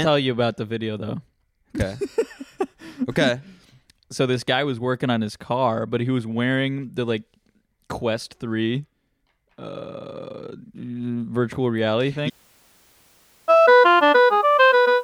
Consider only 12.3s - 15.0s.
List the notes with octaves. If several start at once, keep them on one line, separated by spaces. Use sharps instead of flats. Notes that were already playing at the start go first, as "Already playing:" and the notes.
E5
B4
F4
D4
B4
G#4
D5
C5
B4
B4